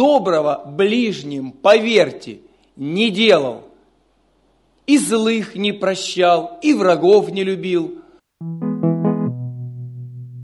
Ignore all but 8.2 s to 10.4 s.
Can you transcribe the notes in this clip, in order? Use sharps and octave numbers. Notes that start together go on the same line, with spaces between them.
E3
G#3 B3
E3
G#3 B3
B2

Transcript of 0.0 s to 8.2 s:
доброго ближним, поверьте, не делал. И злых не прощал, и врагов не любил.